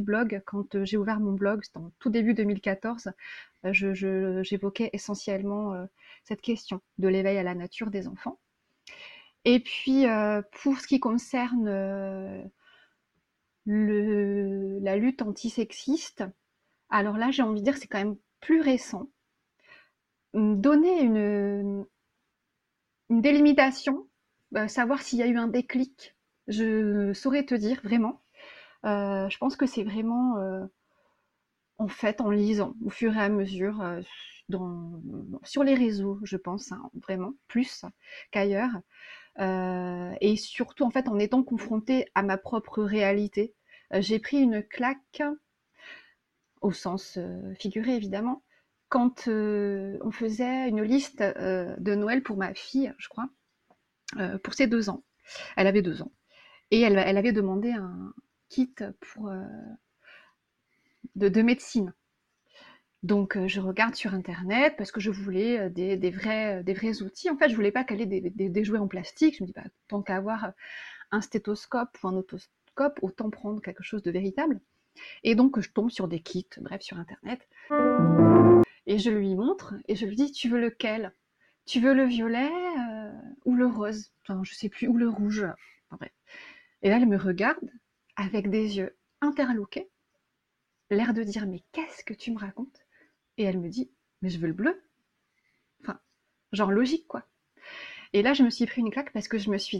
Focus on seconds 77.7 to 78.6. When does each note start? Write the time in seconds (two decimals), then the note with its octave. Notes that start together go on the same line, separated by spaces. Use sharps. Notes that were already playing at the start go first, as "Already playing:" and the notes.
Already playing: D4
77.79 B3
77.99 E3
78.18 A2 E4
78.31 F4
78.38 C4
78.44 F4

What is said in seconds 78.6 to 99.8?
Et je lui montre et je lui dis Tu veux lequel? Tu veux le violet euh, ou le rose? Enfin, Je sais plus, ou le rouge. Et là, elle me regarde avec des yeux interloqués, l'air de dire Mais qu'est-ce que tu me racontes? Et elle me dit Mais je veux le bleu. Enfin, genre logique, quoi. Et là, je me suis pris une claque parce que je me suis